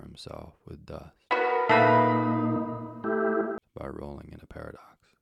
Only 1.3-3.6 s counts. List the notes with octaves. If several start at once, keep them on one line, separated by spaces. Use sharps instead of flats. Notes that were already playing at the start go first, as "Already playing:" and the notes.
B3 F#4 A#4
A#2 A3 A#3 D#4 B4
A3 E4 G4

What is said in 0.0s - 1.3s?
himself with dust